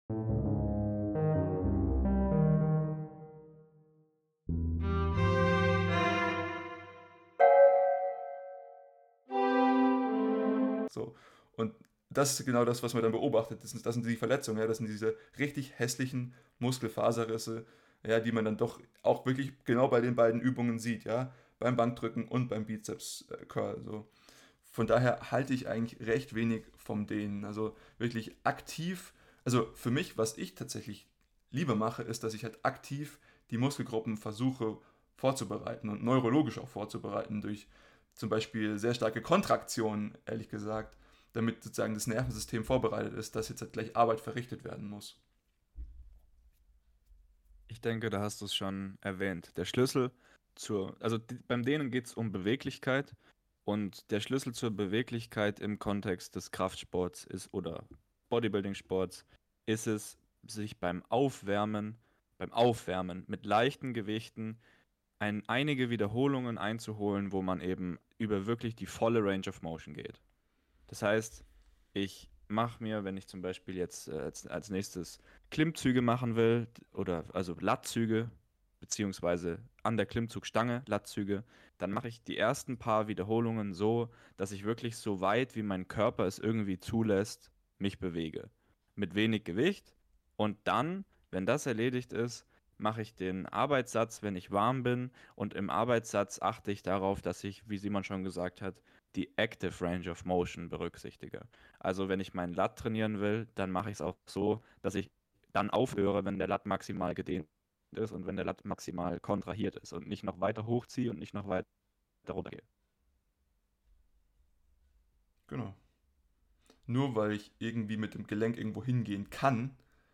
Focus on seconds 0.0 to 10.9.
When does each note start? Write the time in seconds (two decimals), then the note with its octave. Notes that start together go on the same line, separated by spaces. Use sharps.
0.10 A2
0.29 C#2
0.45 G#2
0.68 G#2
1.15 D#3
1.35 F#2
1.64 C2
2.05 G3
2.31 D#3
2.61 D#3
4.49 E2
4.80 G3
5.14 G2 F3 G4 C5
5.89 E3 F4
7.40 A#4 C#5 F5 F#5 G#5
9.30 C4 G4 B4
10.03 G#3 A3 C4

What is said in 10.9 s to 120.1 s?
So. Und das ist genau das, was man dann beobachtet. Das sind, das sind die Verletzungen, ja? das sind diese richtig hässlichen Muskelfaserrisse, ja, die man dann doch auch wirklich genau bei den beiden Übungen sieht, ja, beim Bankdrücken und beim Bizeps Curl. So. Von daher halte ich eigentlich recht wenig vom Dehnen. Also wirklich aktiv, also für mich, was ich tatsächlich lieber mache, ist, dass ich halt aktiv die Muskelgruppen versuche vorzubereiten und neurologisch auch vorzubereiten durch zum Beispiel sehr starke Kontraktionen, ehrlich gesagt, damit sozusagen das Nervensystem vorbereitet ist, dass jetzt halt gleich Arbeit verrichtet werden muss. Ich denke, da hast du es schon erwähnt. Der Schlüssel zur, also beim Dehnen geht es um Beweglichkeit und der Schlüssel zur Beweglichkeit im Kontext des Kraftsports ist oder Bodybuilding-Sports ist es, sich beim Aufwärmen, beim Aufwärmen mit leichten Gewichten ein, einige Wiederholungen einzuholen, wo man eben über wirklich die volle Range of Motion geht. Das heißt, ich mache mir, wenn ich zum Beispiel jetzt äh, als, als nächstes Klimmzüge machen will, oder also Lattzüge, beziehungsweise an der Klimmzugstange Lattzüge, dann mache ich die ersten paar Wiederholungen so, dass ich wirklich so weit, wie mein Körper es irgendwie zulässt, mich bewege. Mit wenig Gewicht. Und dann, wenn das erledigt ist, mache ich den Arbeitssatz, wenn ich warm bin. Und im Arbeitssatz achte ich darauf, dass ich, wie Simon schon gesagt hat, die Active Range of Motion berücksichtige. Also wenn ich meinen Lat trainieren will, dann mache ich es auch so, dass ich dann aufhöre, wenn der Lat maximal gedehnt ist und wenn der Lat maximal kontrahiert ist und nicht noch weiter hochziehe und nicht noch weiter runtergehe. Genau. Nur weil ich irgendwie mit dem Gelenk irgendwo hingehen kann,